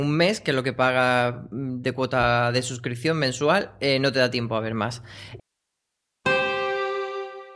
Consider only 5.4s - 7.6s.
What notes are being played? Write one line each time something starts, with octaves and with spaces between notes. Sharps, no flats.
G4 C5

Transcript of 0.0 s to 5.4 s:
un mes, que es lo que paga de cuota de suscripción mensual, eh, no te da tiempo a ver más.